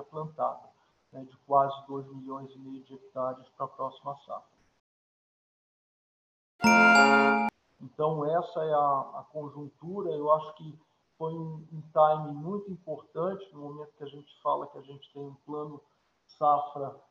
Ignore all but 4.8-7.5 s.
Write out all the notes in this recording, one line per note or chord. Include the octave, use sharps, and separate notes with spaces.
F2 A3 F5 A#5 D7
C#3 G#5